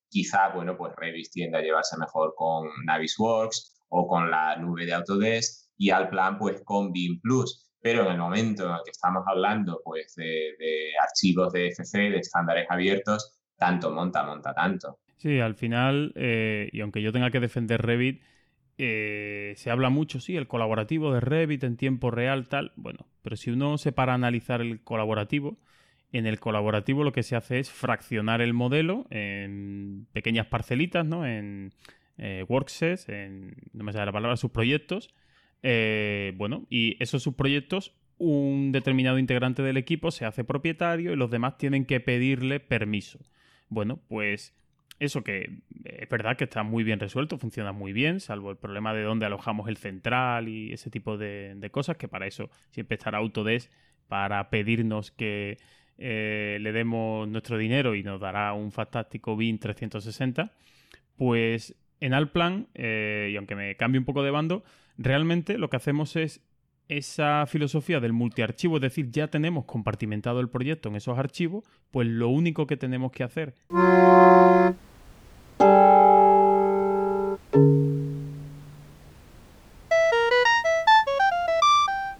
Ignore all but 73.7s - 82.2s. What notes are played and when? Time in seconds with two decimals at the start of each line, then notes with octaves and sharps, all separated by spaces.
73.71 F#3 F4
75.60 G3 G#4 A4
77.53 D3 C#4 G#4
79.91 E5
80.12 A#4
80.31 B4
80.45 A#5
80.65 E5
80.87 A5
81.07 C#5
81.20 G5
81.31 F5
81.48 E5
81.62 D6
81.88 G5